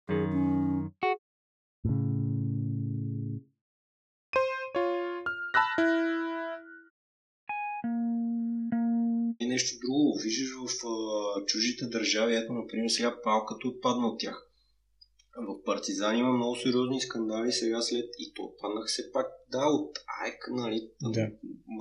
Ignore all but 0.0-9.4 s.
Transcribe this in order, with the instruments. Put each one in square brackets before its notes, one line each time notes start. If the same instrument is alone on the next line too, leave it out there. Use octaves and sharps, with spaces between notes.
[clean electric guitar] F#2 D#3 [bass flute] G#4
[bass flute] C#4
[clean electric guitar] F#4 [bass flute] G#4
[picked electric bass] A2 C#3
[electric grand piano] C5 D#7
F4 C#5
F6
A5 B5 E6 F#6 A#6
E4
[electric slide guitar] G#5
A#3
A#3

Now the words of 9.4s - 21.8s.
и нещо друго. Виждаш в а, чужите държави, ето, например, сега палката отпадна от тях. В Партизан има много сериозни скандали сега след и то отпаднаха все пак, да, от АЕК, нали, да.